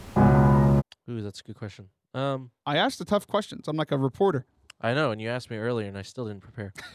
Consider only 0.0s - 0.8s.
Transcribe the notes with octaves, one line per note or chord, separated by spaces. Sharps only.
C#2 B2 G#3 B3 G#5
B5
A#5